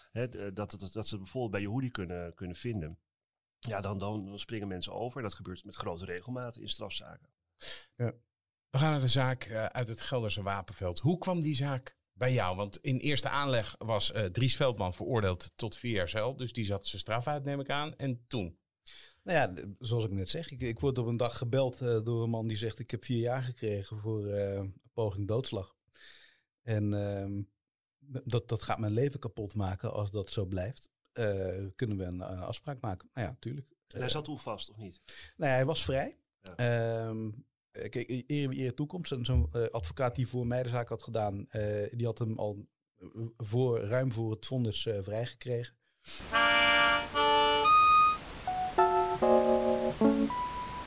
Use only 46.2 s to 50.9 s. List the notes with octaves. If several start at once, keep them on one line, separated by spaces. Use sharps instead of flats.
A#3 D4
D4 A4
D#6
F#5
F#4 F5 A5 E6
A#3 F#4 C5 D5 D#5 G#5
A3 C#4
B5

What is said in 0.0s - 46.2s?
hè, d- dat, het, dat ze bijvoorbeeld bij Yehudi kunnen, kunnen vinden. Ja, dan, dan springen mensen over. En dat gebeurt met grote regelmaat in strafzaken. We gaan naar de zaak eh, uit het Gelderse Wapenveld. Hoe kwam die zaak bij jou? Want in eerste aanleg was eh, Dries Veldman veroordeeld tot vier jaar cel. Dus die zat zijn straf uit, neem ik aan. En toen? Nou ja, zoals ik net zeg, ik, ik word op een dag gebeld eh, door een man die zegt: Ik heb vier jaar gekregen voor eh, poging doodslag. En ehm, dat, dat gaat mijn leven kapot maken als dat zo blijft. Eh, kunnen we een, afspraak maken? Nou ja, natuurlijk. En hij zat toen vast, of niet? Nou ja, hij was vrij. Ja. Ehm, eh, kijk, eer wie eer toekomst. Zo'n zo'n, advocaat die voor mij de zaak had gedaan, die had hem al voor, ruim voor het vonnis vrijgekregen.